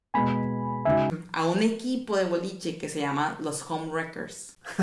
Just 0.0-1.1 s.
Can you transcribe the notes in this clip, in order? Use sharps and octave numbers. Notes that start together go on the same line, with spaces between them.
B2 G#3 B3 G#5 B5
C#3 G#3 D#4 F#4 E5 G#5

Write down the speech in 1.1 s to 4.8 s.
a un equipo de boliche que se llama los Home Wreckers.